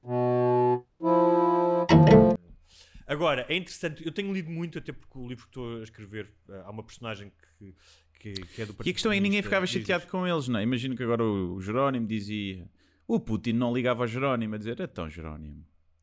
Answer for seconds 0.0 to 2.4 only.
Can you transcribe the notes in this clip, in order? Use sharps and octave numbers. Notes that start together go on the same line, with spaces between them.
B2
F3 E4
D#2 F3 E4 A#5
C2 A3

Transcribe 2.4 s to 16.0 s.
Agora, é interessante, eu tenho lido muito, até porque o livro que estou a escrever, eh, há uma personagem que, que, que é do Partido E a questão é que ninguém ficava chateado com eles, não é? Imagino que agora o Jerónimo dizia. O Putin não ligava ao Jerónimo a dizer: Então, Jerónimo.